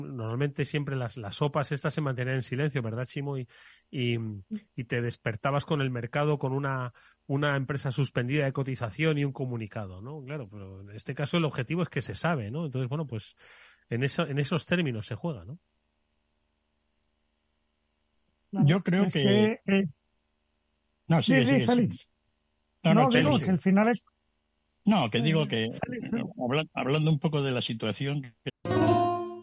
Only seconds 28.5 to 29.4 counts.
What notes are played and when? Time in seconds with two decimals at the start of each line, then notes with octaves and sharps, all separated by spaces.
28.65 F3
28.71 F#4
28.76 D#4
28.81 E4
28.87 F4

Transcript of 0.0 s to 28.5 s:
Normalmente siempre las, las sopas estas se mantenían en silencio, ¿verdad, Chimo? Y, y, y te despertabas con el mercado con una, una empresa suspendida de cotización y un comunicado, ¿no? Claro, pero en este caso el objetivo es que se sabe, ¿no? Entonces, bueno, pues en, eso, en esos términos se juega, ¿no? yo creo Es que... No, sigue, sí, sí, sigue, Félix. sigue. No, no, No, digo que el final es No, que digo que habla- hablando un poco de la situación que